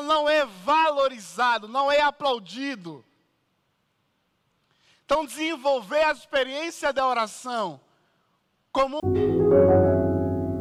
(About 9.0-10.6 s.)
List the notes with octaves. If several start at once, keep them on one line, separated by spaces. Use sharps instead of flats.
G#1 F#4
G#4
E3 F#4
G#4
F#2 G#4 C#5
C#5 F#5
G#1
E5 G#5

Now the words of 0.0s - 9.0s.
não é valorizado, não é aplaudido. Então, desenvolver a experiência da oração como